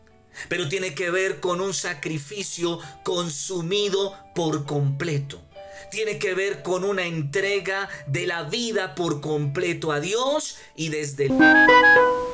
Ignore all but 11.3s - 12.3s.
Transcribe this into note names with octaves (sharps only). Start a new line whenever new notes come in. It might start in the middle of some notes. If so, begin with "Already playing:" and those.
Already playing: C4
D#4 G5
G#5
B4 B5
G#5
B4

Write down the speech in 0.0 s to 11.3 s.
Pero tiene que ver con un sacrificio consumido por completo tiene que ver con una entrega de la vida por completo a Dios y desde